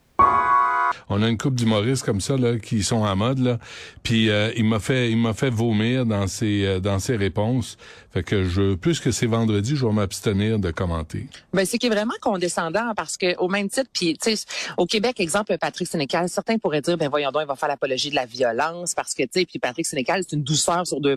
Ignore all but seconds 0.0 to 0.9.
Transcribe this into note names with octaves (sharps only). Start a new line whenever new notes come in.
F4 G#4 B4 F#5 C#6